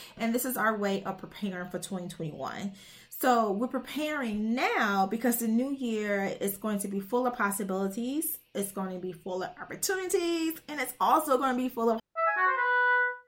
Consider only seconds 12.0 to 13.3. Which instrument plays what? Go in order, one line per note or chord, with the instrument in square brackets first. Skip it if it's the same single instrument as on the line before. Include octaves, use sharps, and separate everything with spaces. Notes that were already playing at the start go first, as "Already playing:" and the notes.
[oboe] E5
G#5
F#4
C5
B4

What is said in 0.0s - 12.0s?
and this is our way of preparing for 2021. So, we're preparing now because the new year is going to be full of possibilities, it's going to be full of opportunities, and it's also going to be full of